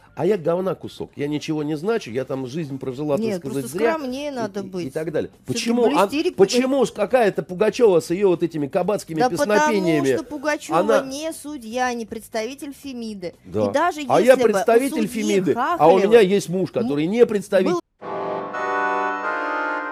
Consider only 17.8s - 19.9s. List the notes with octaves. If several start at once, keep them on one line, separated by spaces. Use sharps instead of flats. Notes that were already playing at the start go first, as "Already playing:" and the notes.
G2 B2 E3 F3 G#3 A3
G2 D4 F#4 B4 D#5 E6
D4 D#4 F4 G#4 A#4 C5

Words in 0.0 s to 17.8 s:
А я говна кусок, я ничего не значу, я там жизнь прожила, Нет, так сказать, зря. скромнее надо и, быть. И так далее. Почему, а, почему какая-то Пугачева с ее вот этими кабацкими да песнопениями? потому что Пугачева она... не судья, не представитель Фемиды. Да. И даже а я представитель Фемиды, а у меня есть муж, который не представитель был